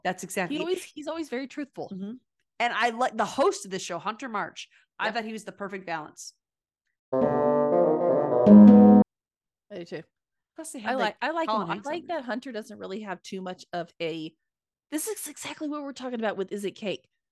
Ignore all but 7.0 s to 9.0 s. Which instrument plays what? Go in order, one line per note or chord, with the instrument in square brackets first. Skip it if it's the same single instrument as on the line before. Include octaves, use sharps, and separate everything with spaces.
[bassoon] C3
[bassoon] D3 [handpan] B3
[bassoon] F3
D#3
F3
C3
D3
B2
[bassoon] G#2 [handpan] G#3
[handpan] B3